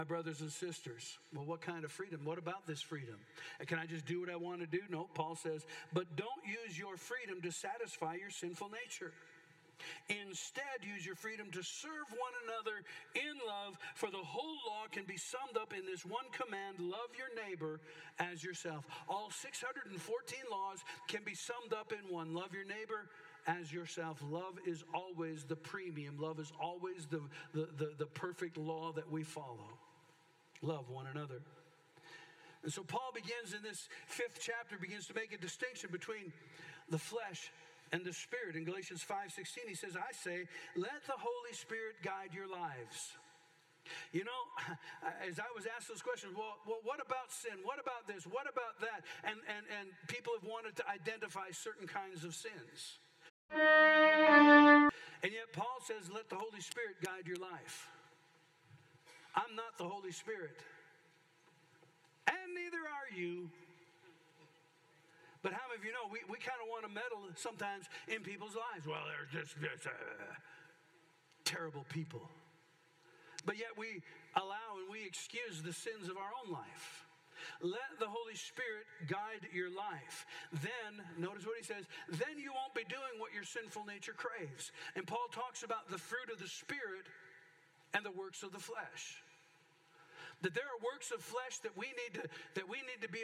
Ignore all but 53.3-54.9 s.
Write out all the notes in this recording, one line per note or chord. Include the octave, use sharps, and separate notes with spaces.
D#4
D4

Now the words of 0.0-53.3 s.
brothers and sisters. Well, what kind of freedom? What about this freedom? Can I just do what I want to do? No, Paul says, But don't use your freedom to satisfy your sinful nature. Instead, use your freedom to serve one another in love, for the whole law can be summed up in this one command love your neighbor as yourself. All 614 laws can be summed up in one love your neighbor as yourself. Love is always the premium, love is always the, the, the, the perfect law that we follow. Love one another. And so Paul begins in this fifth chapter, begins to make a distinction between the flesh and the spirit. In Galatians 5:16, he says, I say, let the Holy Spirit guide your lives. You know, as I was asked those questions, well, well, what about sin? What about this? What about that? And, and, and people have wanted to identify certain kinds of sins.